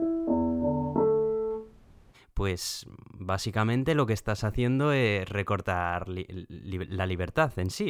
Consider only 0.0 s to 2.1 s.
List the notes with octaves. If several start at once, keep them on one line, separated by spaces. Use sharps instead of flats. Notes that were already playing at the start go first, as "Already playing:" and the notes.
Already playing: E4
E2
D3
A3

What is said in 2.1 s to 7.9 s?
pues básicamente lo que estás haciendo es recortar la libertad en sí.